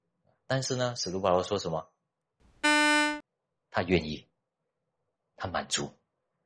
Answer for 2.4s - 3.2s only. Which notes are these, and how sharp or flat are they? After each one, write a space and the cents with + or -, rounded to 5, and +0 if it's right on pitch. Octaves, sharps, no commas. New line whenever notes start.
D4 +30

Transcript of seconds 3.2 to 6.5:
他愿意，他满足